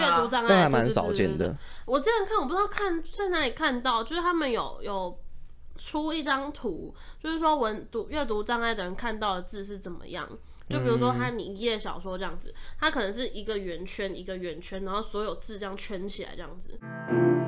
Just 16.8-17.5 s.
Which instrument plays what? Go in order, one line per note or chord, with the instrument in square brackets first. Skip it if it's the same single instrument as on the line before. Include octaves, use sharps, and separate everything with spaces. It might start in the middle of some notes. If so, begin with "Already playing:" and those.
Already playing: [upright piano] C3 E3 A3
[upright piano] C3 E3 A3 [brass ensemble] D4 F4